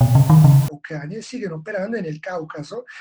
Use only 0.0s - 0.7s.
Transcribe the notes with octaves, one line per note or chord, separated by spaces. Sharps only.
B2
C#3
D#3
C#3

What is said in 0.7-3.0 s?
Ucrania siguen operando en el Cáucaso,